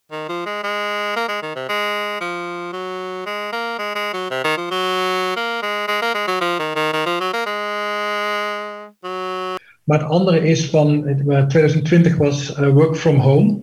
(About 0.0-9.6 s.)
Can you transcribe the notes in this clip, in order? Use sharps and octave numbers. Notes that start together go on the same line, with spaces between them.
D#3
F3
G#3
G#3
A#3
G#3
D#3
C3
G#3
F3
F#3
G#3
A#3
G#3
G#3
F#3
C3
D#3
F3
F#3
A#3
G#3
G#3
A#3
G#3
F#3
F3
D#3
D#3
D#3
F3
F#3
A#3
G#3
F#3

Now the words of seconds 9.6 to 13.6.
maar het andere is van, 2020 was uh, work from home.